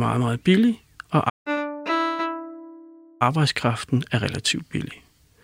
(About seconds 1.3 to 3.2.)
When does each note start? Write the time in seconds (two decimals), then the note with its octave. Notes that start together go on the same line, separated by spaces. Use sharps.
1.47 D4
1.86 E4